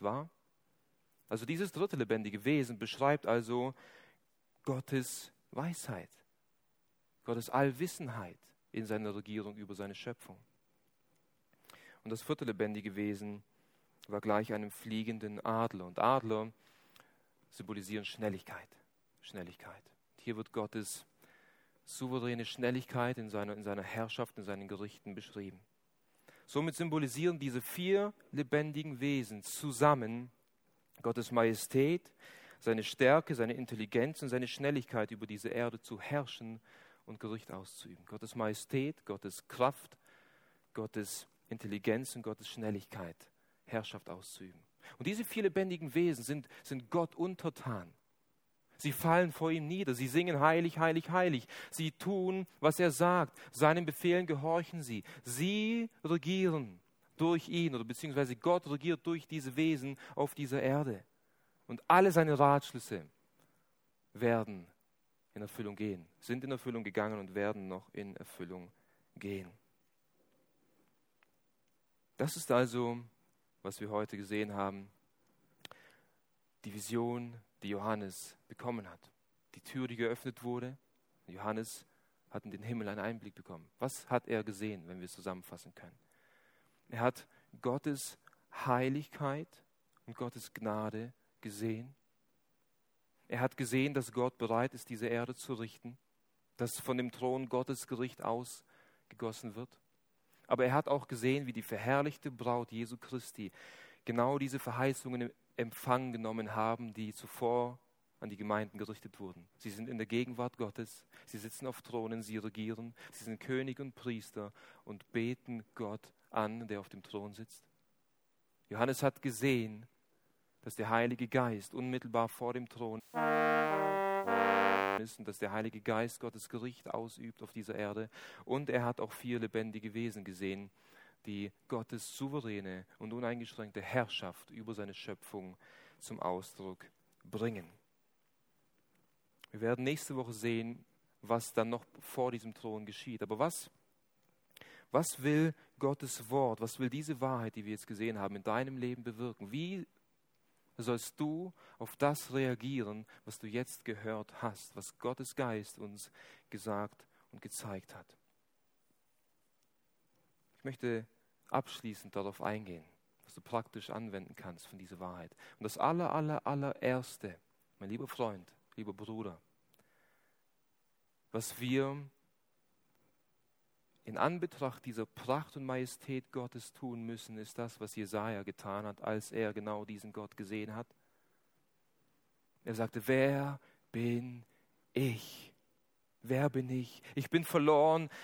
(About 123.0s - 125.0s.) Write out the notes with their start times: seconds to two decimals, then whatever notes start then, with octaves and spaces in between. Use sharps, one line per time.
123.15 D#3 A#3
123.70 G3
124.26 G2 A#3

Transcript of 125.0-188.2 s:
ist und dass der Heilige Geist Gottes Gericht ausübt auf dieser Erde. Und er hat auch vier lebendige Wesen gesehen, die Gottes souveräne und uneingeschränkte Herrschaft über seine Schöpfung zum Ausdruck bringen. Wir werden nächste Woche sehen, was dann noch vor diesem Thron geschieht. Aber was, was will Gottes Wort, was will diese Wahrheit, die wir jetzt gesehen haben, in deinem Leben bewirken? Wie sollst du auf das reagieren, was du jetzt gehört hast, was Gottes Geist uns gesagt und gezeigt hat. Ich möchte abschließend darauf eingehen, was du praktisch anwenden kannst von dieser Wahrheit. Und das aller, aller, allererste, mein lieber Freund, lieber Bruder, was wir in Anbetracht dieser Pracht und Majestät Gottes tun müssen, ist das, was Jesaja getan hat, als er genau diesen Gott gesehen hat. Er sagte: Wer bin ich, Wer bin ich? Ich bin verloren,